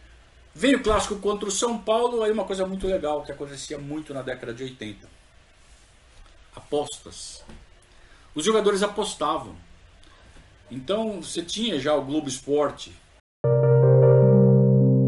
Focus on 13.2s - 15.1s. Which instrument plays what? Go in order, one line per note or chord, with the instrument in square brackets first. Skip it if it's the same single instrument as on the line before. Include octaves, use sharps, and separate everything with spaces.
[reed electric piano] C3 A#4 D5
C3 A#4 D5
C3 G4 C5
C3 A#4 D5
G3
C3
C3
C4